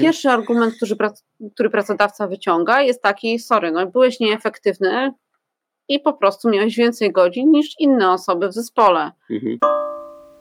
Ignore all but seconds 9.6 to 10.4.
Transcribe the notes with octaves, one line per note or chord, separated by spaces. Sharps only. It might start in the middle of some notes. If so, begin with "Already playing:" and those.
C#4 E4 D5 C6 D6 D#6